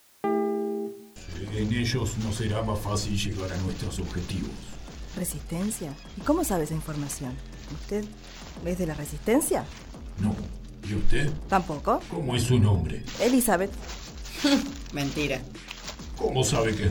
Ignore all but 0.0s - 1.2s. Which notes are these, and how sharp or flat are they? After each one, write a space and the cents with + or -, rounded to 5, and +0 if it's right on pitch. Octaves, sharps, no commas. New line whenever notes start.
A3 +0 E4 +0 G4 +35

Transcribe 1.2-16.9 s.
En ellos no será más fácil llegar a nuestros objetivos. ¿Resistencia? ¿Y cómo sabe esa información? ¿Usted es de la resistencia? No. ¿Y usted? Tampoco. ¿Cómo es su nombre? Elizabeth. Mentira. ¿Cómo sabe que es